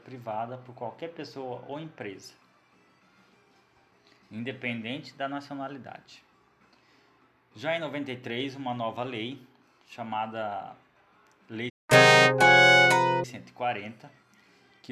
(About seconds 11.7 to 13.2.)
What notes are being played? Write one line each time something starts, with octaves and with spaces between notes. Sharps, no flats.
C3 D#3 F#3 C4 D#4 G#4
F3 C#5 F#5 G#5
B4 A#5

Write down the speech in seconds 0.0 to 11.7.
privada por qualquer pessoa ou empresa independente da nacionalidade. Já em 93, uma nova lei chamada Lei